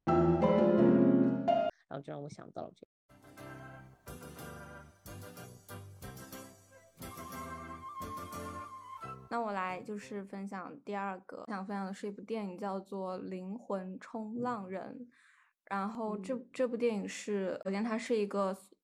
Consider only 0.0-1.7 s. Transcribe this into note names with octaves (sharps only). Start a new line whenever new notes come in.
E2 F3 E5 G5 E6
F#3 G#3 C5 D5 B5
F3 G#3 F4
C3 F3 G#3 A#3 C#4
D#5 F5